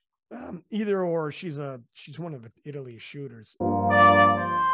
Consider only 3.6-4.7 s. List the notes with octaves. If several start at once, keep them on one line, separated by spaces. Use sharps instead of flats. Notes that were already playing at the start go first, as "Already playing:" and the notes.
Already playing: G2 F3 A#3
D5
C5